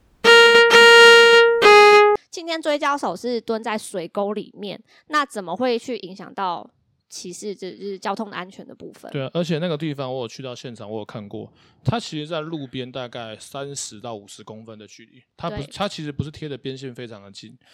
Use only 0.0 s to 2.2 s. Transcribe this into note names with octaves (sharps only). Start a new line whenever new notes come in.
A#4
A#4
G#4